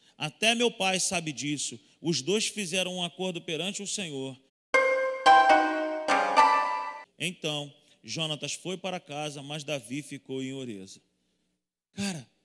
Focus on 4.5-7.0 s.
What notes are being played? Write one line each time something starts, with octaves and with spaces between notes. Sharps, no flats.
C5
E4 G5 C6
D#4 F#4
C#3 F3 G3
D5 A5 B5